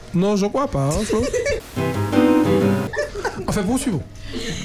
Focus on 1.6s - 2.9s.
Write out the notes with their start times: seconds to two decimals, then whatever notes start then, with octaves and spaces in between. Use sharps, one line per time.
1.76 C3 E3
1.94 G#2
2.12 B3 C4 D4 D#4 F4
2.44 F2 C#3 E3 G3
2.60 G#2 C3 G3 G#3 C#4